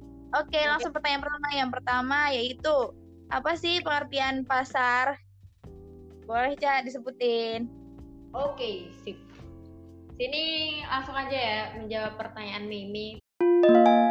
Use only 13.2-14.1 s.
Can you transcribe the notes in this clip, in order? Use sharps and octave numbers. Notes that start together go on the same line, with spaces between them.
F4
D#5
A#3
F5
G#5